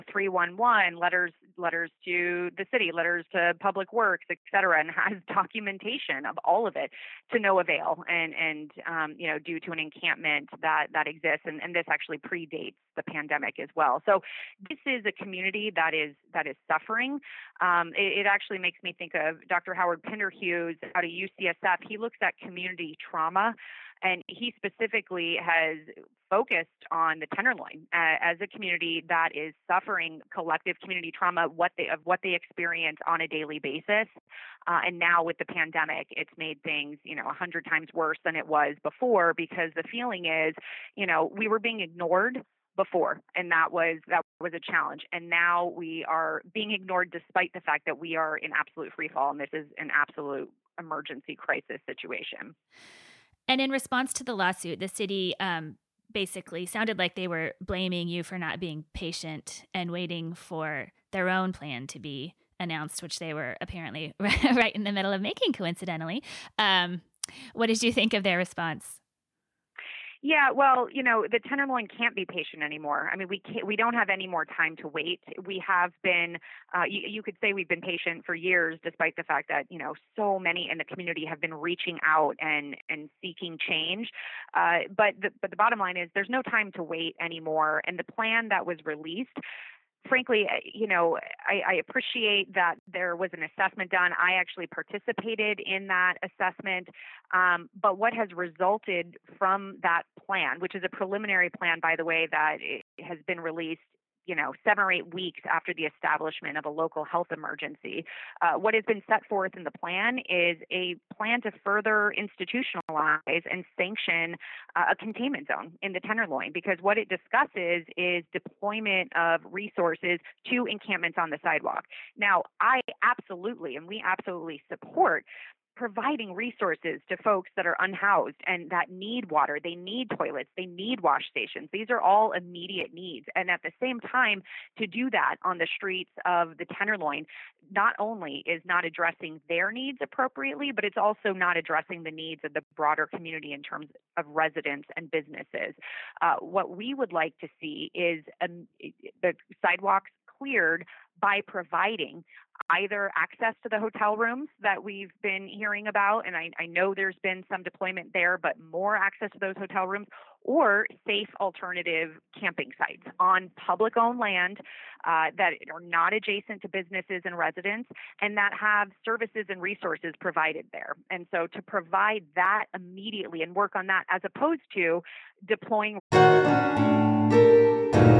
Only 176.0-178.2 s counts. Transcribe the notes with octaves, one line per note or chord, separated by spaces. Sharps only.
D#3 F#4 C5 C#5 F#5
C#4 D4
A2
G4 A4 A#4
D2 G2 A#2 F#3 D#4 G#4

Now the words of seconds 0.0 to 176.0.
311, letters, letters to the city, letters to public works, et cetera, and has documentation of all of it to no avail. And, and, um, you know, due to an encampment that, that exists. And, and this actually predates the pandemic as well. So this is a community that is, that is suffering. Um, it, it actually actually makes me think of Dr. Howard Pinderhughes out of UCSF. He looks at community trauma, and he specifically has focused on the Tenderloin uh, as a community that is suffering collective community trauma, what they of what they experience on a daily basis. Uh, and now with the pandemic, it's made things you know a hundred times worse than it was before because the feeling is, you know, we were being ignored before and that was that was a challenge. And now we are being ignored despite the fact that we are in absolute free fall and this is an absolute emergency crisis situation. And in response to the lawsuit the city um, basically sounded like they were blaming you for not being patient and waiting for their own plan to be announced which they were apparently right in the middle of making coincidentally. Um, what did you think of their response yeah, well, you know, the tenderloin can't be patient anymore. I mean, we can't, we don't have any more time to wait. We have been, uh, you, you could say we've been patient for years, despite the fact that you know so many in the community have been reaching out and and seeking change. Uh, but the but the bottom line is there's no time to wait anymore, and the plan that was released frankly, you know, I, I, appreciate that there was an assessment done. I actually participated in that assessment. Um, but what has resulted from that plan, which is a preliminary plan, by the way, that has been released you know, seven or eight weeks after the establishment of a local health emergency. Uh, what has been set forth in the plan is a plan to further institutionalize and sanction uh, a containment zone in the Tenderloin because what it discusses is deployment of resources to encampments on the sidewalk. Now, I absolutely, and we absolutely support providing resources to folks that are unhoused and that need water. They need toilets. They need wash stations. These are all immediate needs. And at the same time, to do that on the streets of the Tenderloin not only is not addressing their needs appropriately, but it's also not addressing the needs of the broader community in terms of residents and businesses. Uh, what we would like to see is um, the sidewalks cleared by providing either access to the hotel rooms that we've been hearing about, and I, I, know there's been some deployment there, but more access to those hotel rooms, or safe alternative camping sites on public owned land uh, that are not adjacent to businesses and residents and that have services and resources provided there. And so to provide that immediately and work on that as opposed to deploying